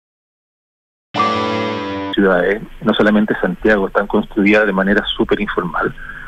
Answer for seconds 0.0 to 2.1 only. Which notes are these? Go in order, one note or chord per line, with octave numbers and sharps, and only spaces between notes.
A2 D4 B4 F#5 B5 D6